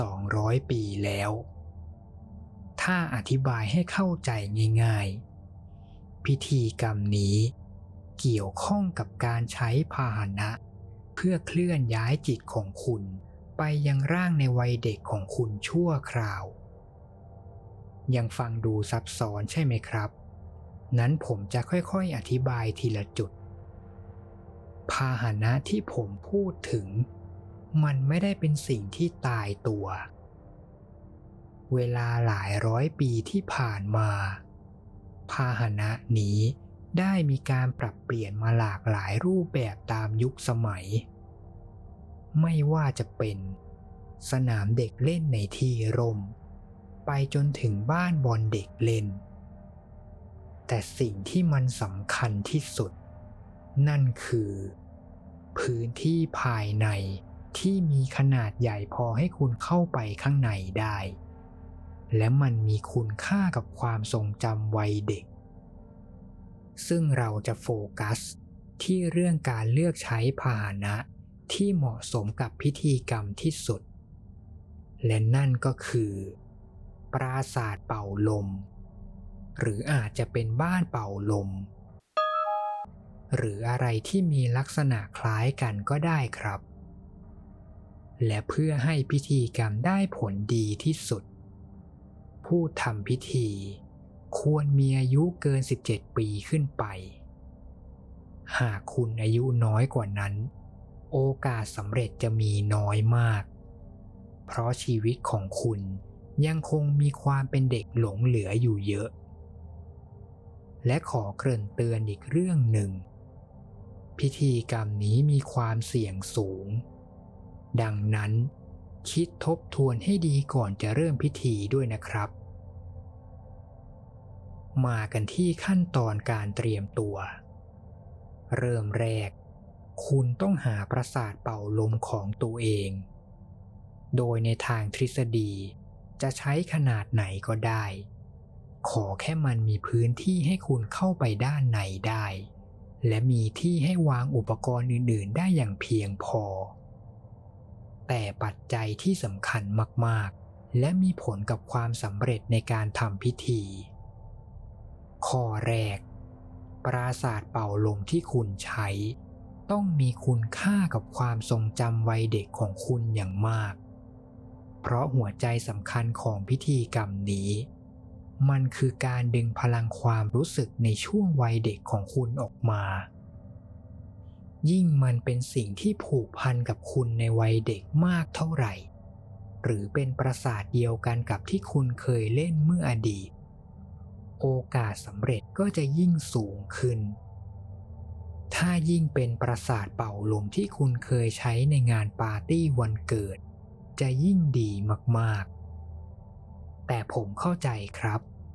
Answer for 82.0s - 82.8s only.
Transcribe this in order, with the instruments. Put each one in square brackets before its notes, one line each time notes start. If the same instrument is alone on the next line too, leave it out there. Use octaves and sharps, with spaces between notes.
[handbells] D#5 D#6
[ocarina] E6
G#5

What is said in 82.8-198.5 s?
หรืออะไรที่มีลักษณะคล้ายกันก็ได้ครับและเพื่อให้พิธีกรรมได้ผลดีที่สุดผู้ทำพิธี ควรมีอายุเกิน 17 ปีขึ้นไป หากคุณอายุน้อยกว่านั้นโอกาสสำเร็จจะมีน้อยมากเพราะชีวิตของคุณยังคงมีความเป็นเด็กหลงเหลืออยู่เยอะและขอเกริ่นเตือนอีกเรื่องหนึ่งพิธีกรรมนี้มีความเสี่ยงสูงดังนั้นคิดทบทวนให้ดีก่อนจะเริ่มพิธีด้วยนะครับมากันที่ขั้นตอนการเตรียมตัวเริ่มแรกคุณต้องหาปราสาทเป่าลมของตัวเองโดยในทางทฤษฎีจะใช้ขนาดไหนก็ได้ขอแค่มันมีพื้นที่ให้คุณเข้าไปด้านในได้และมีที่ให้วางอุปกรณ์อื่น ๆ ได้อย่างเพียงพอแต่ปัจจัยที่สำคัญมากๆ และมีผลกับความสำเร็จในการทำพิธีข้อแรกปราศาสตร์เป่าลมที่คุณใช้ต้องมีคุณค่ากับความทรงจำวัยเด็กของคุณอย่างมากเพราะหัวใจสำคัญของพิธีกรรมนี้มันคือการดึงพลังความรู้สึกในช่วงวัยเด็กของคุณออกมายิ่งมันเป็นสิ่งที่ผูกพันกับคุณในวัยเด็กมากเท่าไหร่หรือเป็นประสาทเดียวกันกับที่คุณเคยเล่นเมื่ออดีตโอกาสสำเร็จก็จะยิ่งสูงขึ้นถ้ายิ่งเป็นประสาทเป่าลมที่คุณเคยใช้ในงานปาร์ตี้วันเกิดจะยิ่งดีมากๆ แต่ผมเข้าใจครับ